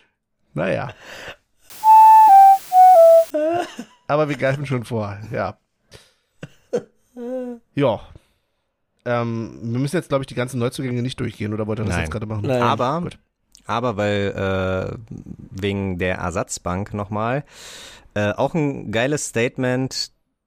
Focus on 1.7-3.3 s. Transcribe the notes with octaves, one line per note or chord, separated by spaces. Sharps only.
A5
G5
F#5
E5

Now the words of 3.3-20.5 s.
Aber wir greifen schon vor, ja. Ja. Ähm, wir müssen jetzt, glaube ich, die ganzen Neuzugänge nicht durchgehen, oder wollt ihr das Nein. jetzt gerade machen? Nein. Aber, Gut. aber weil äh, wegen der Ersatzbank nochmal, äh, auch ein geiles Statement